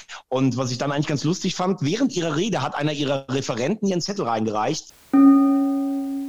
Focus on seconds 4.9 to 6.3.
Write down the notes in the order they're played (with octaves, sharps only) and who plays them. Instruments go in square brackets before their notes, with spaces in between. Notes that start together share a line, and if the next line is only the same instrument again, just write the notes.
[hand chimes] C#4